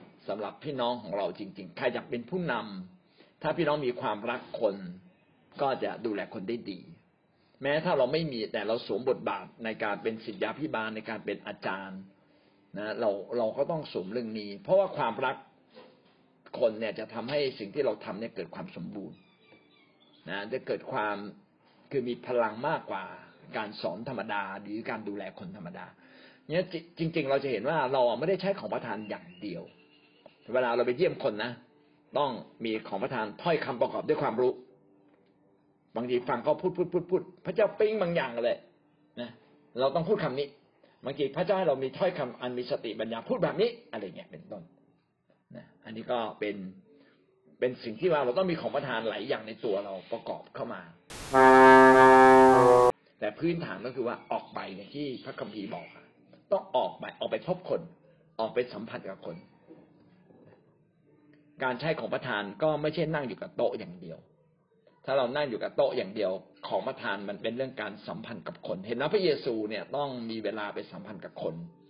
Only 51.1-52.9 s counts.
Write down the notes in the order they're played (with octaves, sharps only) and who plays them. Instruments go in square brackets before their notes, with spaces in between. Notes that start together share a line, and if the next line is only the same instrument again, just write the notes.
[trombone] C3
C3
B2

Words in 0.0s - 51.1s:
สำหรับพี่น้องของเราจริง ๆ ใครอยากเป็นผู้นำถ้าพี่น้องมีความรักคนก็จะดูแลคนได้ดีแม้ถ้าเราไม่มีแต่เราสวมบทบาทในการเป็นศิษยาพิบาลในการเป็นอาจารย์นะเราเราก็ต้องสวมเรื่องนี้ เพราะว่าความรักคนเนี่ยจะทำให้สิ่งที่เราทำเนี่ยเกิดความสมบูรณ์นะจะเกิดความคือมีพลังมากกว่าการสอนธรรมดา หรือการดูแลคนธรรมดาเนี่ยจริง ๆ เราจะเห็นว่าเราไม่ได้ใช้ของประทานอย่างเดียวเวลาเราไปเยี่ยมคนนะต้องมีของประทานถ้อยคำประกอบด้วยความรู้บางทีฟังเขาพูดพูดพูดพูดพระเจ้าปิ้งบางอย่างเลยนะเราต้องพูดคำนี้บางทีพระเจ้าให้เรามีถ้อยคำอันมีสติปัญญาพูดแบบนี้อะไรเงี้ยเป็นต้นนะอันนี้ก็เป็นเป็นสิ่งที่ว่าเราต้องมีของประทานหลายอย่างในตัวเราประกอบเข้ามา